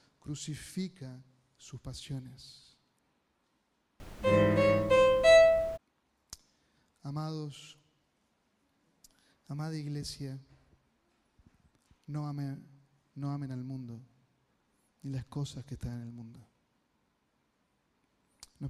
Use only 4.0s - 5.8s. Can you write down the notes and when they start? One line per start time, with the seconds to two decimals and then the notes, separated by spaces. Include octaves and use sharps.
4.23 G#2 E3 G3 C5
4.56 C#5
4.90 C5
5.23 E5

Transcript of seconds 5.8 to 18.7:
Amados, amada iglesia, no amen no amen al mundo ni las cosas que están en el mundo. Nos